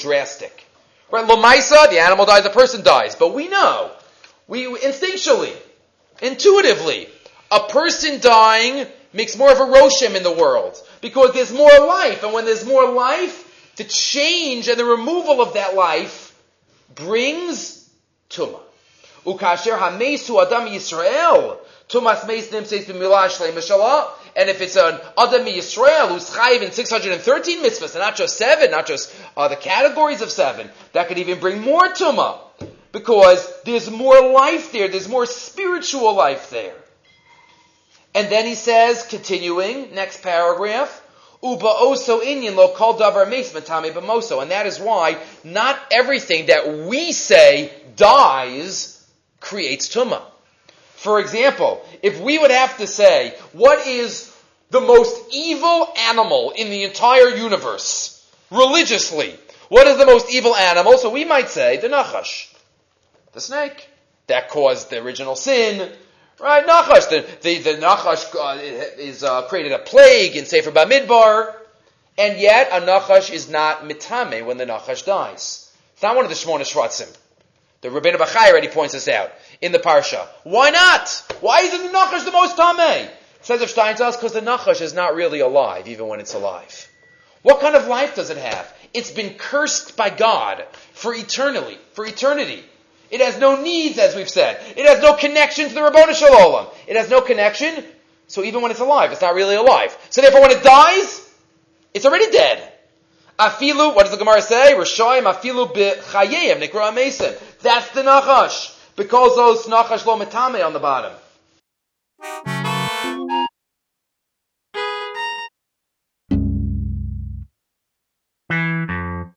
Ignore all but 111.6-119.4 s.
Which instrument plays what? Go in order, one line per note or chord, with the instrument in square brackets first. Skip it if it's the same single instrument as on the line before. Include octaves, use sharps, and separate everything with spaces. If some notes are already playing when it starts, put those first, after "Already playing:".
[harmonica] D#4 F#4 G4
[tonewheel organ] C#3 F#3 [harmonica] A3 [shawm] C#4
[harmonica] A3 A#3 B4 [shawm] A4 [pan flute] C#6
[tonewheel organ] C4 F4
[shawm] G#5 [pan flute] A#5
[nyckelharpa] G#4 B4
A#5
[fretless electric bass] C2 F#2 G#3 C#4
[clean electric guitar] E3
F2